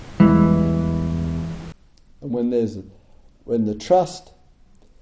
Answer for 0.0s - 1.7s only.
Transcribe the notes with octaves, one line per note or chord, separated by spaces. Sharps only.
E2 E3 G3 G#3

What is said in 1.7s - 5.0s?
And when there's when the trust